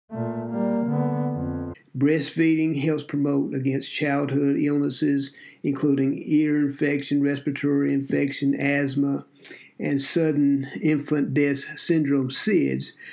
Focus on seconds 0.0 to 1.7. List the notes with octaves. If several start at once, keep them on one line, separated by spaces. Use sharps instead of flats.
A#2 A3
G3 A#3
D3 B3
F2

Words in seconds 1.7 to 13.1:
Breastfeeding helps promote against childhood illnesses, including ear infection, respiratory infection, asthma, and sudden infant death syndrome, SIDS.